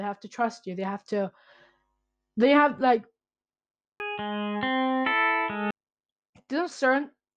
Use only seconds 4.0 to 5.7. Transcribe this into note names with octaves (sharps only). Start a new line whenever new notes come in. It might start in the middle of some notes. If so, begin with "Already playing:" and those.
Already playing: G#4
G#3
C4
E4 A4
G#3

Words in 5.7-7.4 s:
Certain,